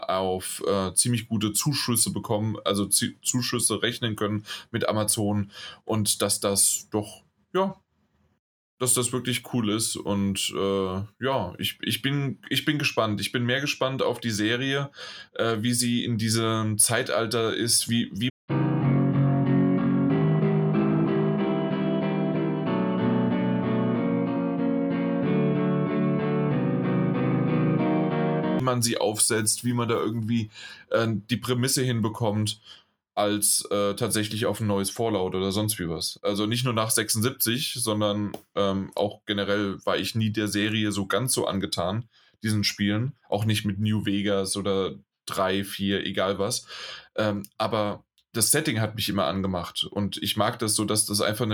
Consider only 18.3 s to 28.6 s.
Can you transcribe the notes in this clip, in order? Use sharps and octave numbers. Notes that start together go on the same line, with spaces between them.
C#3 E3 G3 B3 D#4
C#3 F#3 A#3 C#4
C#3 F#3 A#3 C#4
C#3 F#3 A#3 C#4
C#3 F#3 A#3 C#4
D#3 G#3 C4 E4 G4
D#3 G#3 C4 E4 G4
D#3 G#3 C4 E4 G4
D#3 G#3 C4 E4 G4
D#3 G3 C4 E4
D#3 G3 C4 E4
D#3 G3 C4 E4
D#3 G3 C4 E4
B2 F#3 A3 D4
B2 F#3 A3 D4
B2 F#3 A3 D4
B2 F#3 A3 D4
F3 A#3 C#4
F3 A#3 C#4
F3 A#3 C#4
F3 A#3 C#4
D3 F#3 A3
D3 F#3 A3
D3 F#3 A3
D3 F#3 A3
C3 D#3 F#3 B3
C3 D#3 F#3 B3
C3 D#3 F#3 B3
C3 D#3 F#3 B3
D#3 F#3 A#3 D#4
D#3 F#3 A#3 D#4
D#3 F#3 A#3 D#4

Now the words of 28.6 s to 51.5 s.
man sie aufsetzt, wie man da irgendwie äh, die Prämisse hinbekommt, als äh, tatsächlich auf ein neues Fallout oder sonst wie was. Also nicht nur nach 76, sondern ähm, auch generell war ich nie der Serie so ganz so angetan, diesen Spielen. Auch nicht mit New Vegas oder 3, 4, egal was. Ähm, aber das Setting hat mich immer angemacht und ich mag das so, dass das einfach eine